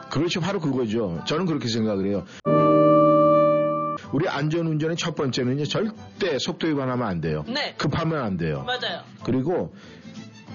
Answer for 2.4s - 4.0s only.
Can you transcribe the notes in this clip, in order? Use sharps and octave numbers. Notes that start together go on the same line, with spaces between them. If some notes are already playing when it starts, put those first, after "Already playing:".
D#3 G3 A#3 D4 D5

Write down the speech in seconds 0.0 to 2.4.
그렇죠. 바로 그거죠. 저는 그렇게 생각을 해요.